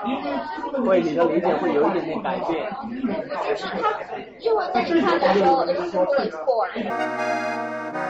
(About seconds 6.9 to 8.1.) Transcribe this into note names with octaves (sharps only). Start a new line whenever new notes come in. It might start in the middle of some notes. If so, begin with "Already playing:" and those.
Already playing: B2 A#3 D#4
F#5 A#5
F5 G#5
D#3 F#3 B3 D#4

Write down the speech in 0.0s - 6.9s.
为你的理解会有一点点改变。就是他，因为在你看的时候，就是说 explore。